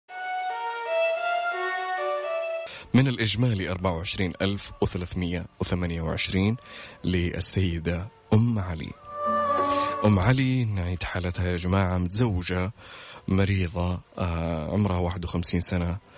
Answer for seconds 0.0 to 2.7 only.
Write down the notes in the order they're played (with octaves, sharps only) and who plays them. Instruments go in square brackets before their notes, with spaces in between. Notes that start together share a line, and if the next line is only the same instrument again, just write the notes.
[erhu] F#5
A#4
E5
F5
F#4
D5
E5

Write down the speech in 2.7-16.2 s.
من الإجمالي 24328 للسيدة أم علي أم علي نعيد حالتها يا جماعة متزوجة مريضة آه، عمرها 51 سنة